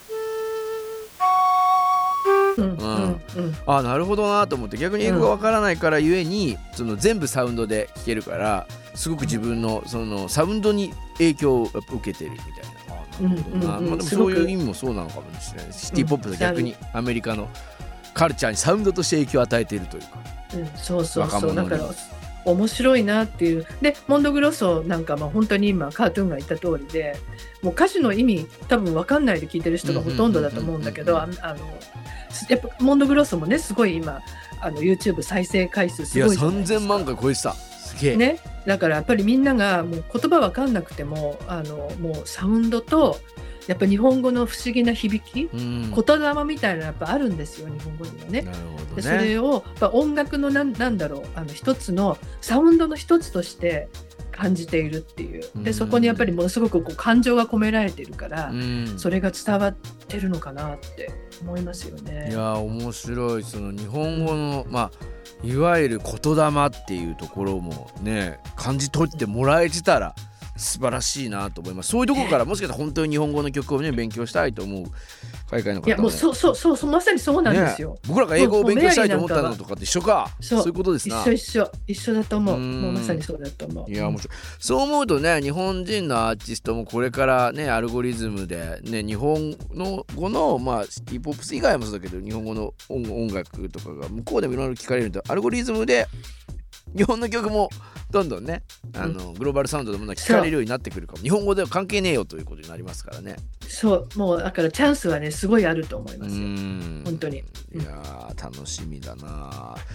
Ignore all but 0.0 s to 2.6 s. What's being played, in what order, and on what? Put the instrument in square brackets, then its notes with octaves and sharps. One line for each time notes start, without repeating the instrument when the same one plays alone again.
[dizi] A4
[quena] F#5 [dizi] C#6
[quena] G4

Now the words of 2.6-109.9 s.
ど、うんうん。うんあなるほどなと思って逆に英語がわからないからゆえに、その全部サウンドで聴けるからすごく自分のそのサウンドに影響を受けてるみたいな。あなるほどな。うんうんうん。まあ、でもすごく。そういう意味もそうなのかもしれないシティ・ポップが逆にアメリカのカルチャーにサウンドとして影響を与えているというか。うん、そうそうそう。だから面白いなっていう。でモンドグロッソなんかまあ本当に今カートゥーンが言った通りでもう歌詞の意味多分分かんないで聞いてる人がほとんどだと思うんだけどうんああのやっぱモンドグロッソもねすごい今 あの YouTube 再生回数すごいいですか。3000万回超えてた。すげえ、ね、だからやっぱりみんながもう言葉わかんなくてもあのもうサウンドとやっぱ日本語の不思議な響きうん、言霊みたいなのやっぱあるんですよ日本語にはね。なるほどでそねれをやっぱ音楽のなんなんだろうあの一つのサウンドの一つとして感じているっていう。うん。でそこにやっぱりものすごくこう感情が込められているから、うん。それが伝わってるのかなって思いますよね。いや面白い。その日本語のまあいわゆる言霊っていうところもね感じ取ってもらえてたら素晴らしいなと思います。そういうところからもしかしたら本当に日本語の曲をね勉強したいと思う海外の方いやもうそうそうそうまさにそうなんですよ。ね、僕らが英語を勉強したいと思ったのとかって一緒か。そういうことですな。一緒一緒一緒だと思う。うん。もうまさにそうだと思う。いや面白いそう思うとね日本人のアーティストもこれからねアルゴリズムでね日本の語のまあシティポップス以外もそうだけど日本語の音音楽とかが向こうでもいろいろ聞かれるとアルゴリズムで日本の曲もどんどんねあの、グローバルサウンドでも聞かれるようになってくるかも日本語では関係ねえよということになりますからねそうもうだからチャンスはねすごいあると思いうますよん本当にいやー楽しみだな